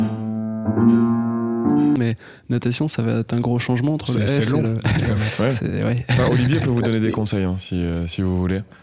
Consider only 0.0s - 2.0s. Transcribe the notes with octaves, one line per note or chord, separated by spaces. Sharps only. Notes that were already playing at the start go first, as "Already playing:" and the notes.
Already playing: A2
A2
A#2
D3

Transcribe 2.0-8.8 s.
mais natation, ça va être un gros changement entre C'est le c'est S et long. le- 10 kilomètres. Ouais. Ouais. Bah, Olivier peut vous donner des conseils hein, si, euh, si vous voulez.